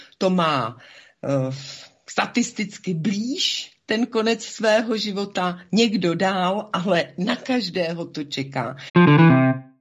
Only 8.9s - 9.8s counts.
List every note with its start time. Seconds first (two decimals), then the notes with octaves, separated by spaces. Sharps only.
8.96 F3
9.07 D3
9.18 E3
9.30 C3